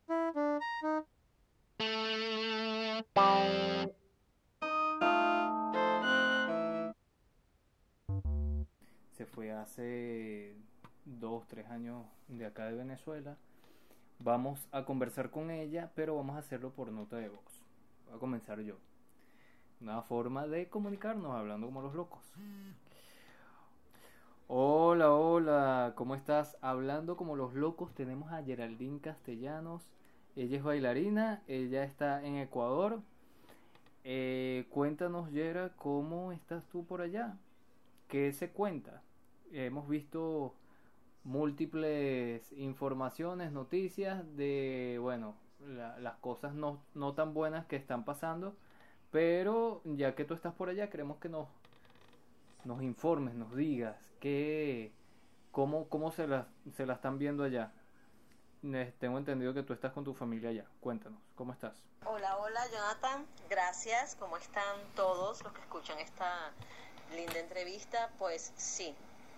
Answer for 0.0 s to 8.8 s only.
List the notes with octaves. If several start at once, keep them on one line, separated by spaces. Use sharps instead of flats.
E4
D4
A#5
D#4
A3
F2 G3 C4
D#4 D#5
A3 D#4 F4 D#5
F3 A4 C5
C4 F#6
E3 E5
G2
D2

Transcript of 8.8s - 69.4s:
se fue hace dos, tres años de acá de Venezuela. Vamos a conversar con ella, pero vamos a hacerlo por nota de voz. Voy a comenzar yo. Una forma de comunicarnos hablando como los locos. Hola, hola, ¿cómo estás? Hablando como los locos tenemos a Geraldine Castellanos. Ella es bailarina, ella está en Ecuador. Eh, cuéntanos, Yera, ¿cómo estás tú por allá? ¿Qué se cuenta? Hemos visto múltiples informaciones, noticias de, bueno, las cosas no, no tan buenas que están pasando, pero ya que tú estás por allá, queremos que nos, nos informes, nos digas que, cómo, cómo se, la, se la están viendo allá. Tengo entendido que tú estás con tu familia allá. Cuéntanos, ¿cómo estás? Hola, hola Jonathan, gracias. ¿Cómo están todos los que escuchan esta linda entrevista? Pues sí,